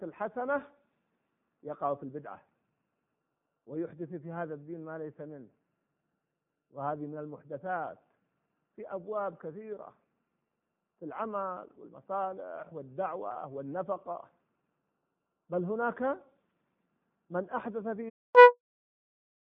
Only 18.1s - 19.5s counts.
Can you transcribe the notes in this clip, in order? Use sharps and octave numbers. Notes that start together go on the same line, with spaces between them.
B4